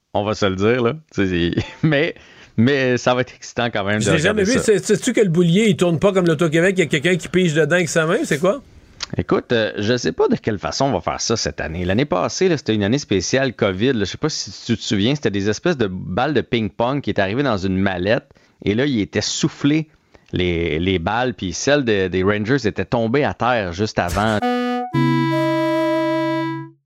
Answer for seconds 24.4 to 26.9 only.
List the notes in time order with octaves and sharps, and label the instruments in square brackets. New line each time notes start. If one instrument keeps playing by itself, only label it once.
[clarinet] B3 [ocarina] B4 [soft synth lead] F#5
[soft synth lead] C#3 [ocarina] B3 [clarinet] E4
[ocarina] D#5